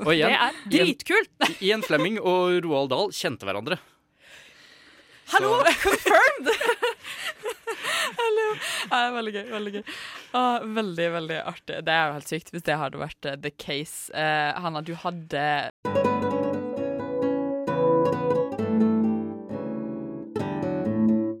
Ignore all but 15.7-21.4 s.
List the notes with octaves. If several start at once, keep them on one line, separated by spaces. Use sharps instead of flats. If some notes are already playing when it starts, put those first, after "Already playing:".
G2 D3 B4
C#5
B3 B4
B4
C#4 C#5
C#5
B3 B4
E2 C#3 E3 C#4 C#5
B3 B4
C#4 C#5
E2 C#3 E3 B3 B4
C#5
B3 B4
B4
C#4 C#5
G4
G2 E3 A3 A4
A3 A4
G3 G4
D2 C#3 E3
A4
E2 D3 G3 G4
F#3 F#4
A2 A3
A2 A3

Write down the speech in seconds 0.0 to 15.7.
Og igjen, Det er dritkult! Ian Fleming og Roald Dahl kjente hverandre. Hallo! Confirmed! Hallo. Ja, veldig gøy. Veldig gøy. Ah, veldig, veldig artig. Det er jo helt sykt hvis det hadde vært uh, the case. Uh, Hanna, du hadde